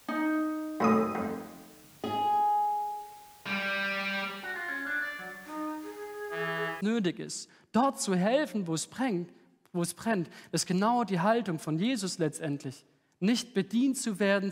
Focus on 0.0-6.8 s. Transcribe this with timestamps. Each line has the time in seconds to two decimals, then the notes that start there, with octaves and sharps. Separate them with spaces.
0.08 D#4
0.80 F#2 A2 D#6
1.15 F2
2.04 G#4
3.47 G3
4.43 F#4
4.56 F4
4.68 C#4
4.86 D4
5.02 D5
5.19 F#3
5.46 D#4
5.83 G#4
6.31 E3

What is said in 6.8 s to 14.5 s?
nötig ist, dort zu helfen, wo es brennt, wo es brennt. Ist genau die Haltung von Jesus letztendlich. Nicht bedient zu werden,